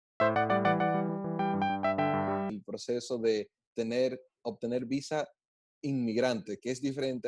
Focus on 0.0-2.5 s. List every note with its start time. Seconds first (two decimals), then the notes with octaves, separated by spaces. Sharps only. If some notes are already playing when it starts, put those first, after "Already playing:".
0.20 A2 C5 E5
0.35 A2 D5 F#5
0.50 G3 D5 F#5
0.65 E3 D5 F#5
0.80 E3 D5 F#5
0.94 G3
1.09 G3
1.24 E3
1.39 G3 G5
1.54 G2
1.62 G5
1.70 G2
1.83 G2 E5 G5
1.98 D3 E5 G5
2.13 G2
2.28 G3